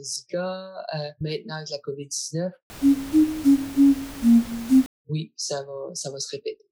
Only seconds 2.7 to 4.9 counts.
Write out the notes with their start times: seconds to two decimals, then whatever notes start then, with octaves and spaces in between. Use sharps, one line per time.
2.82 C#4
3.13 D#4
3.44 C#4
3.76 C#4
4.23 A#3
4.70 C4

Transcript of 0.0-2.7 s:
Zika, euh, maintenant avec la COVID-19.